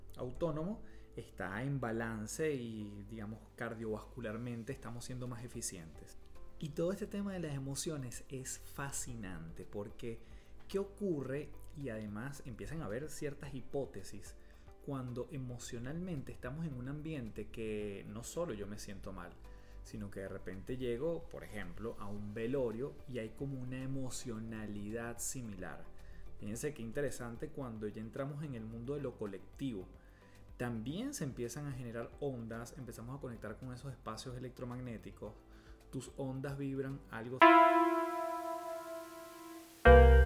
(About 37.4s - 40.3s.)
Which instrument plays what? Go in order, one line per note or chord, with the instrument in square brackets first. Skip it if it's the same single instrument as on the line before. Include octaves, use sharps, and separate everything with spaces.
[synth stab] E4 F4
[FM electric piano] C2 B4 G6 [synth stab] A#3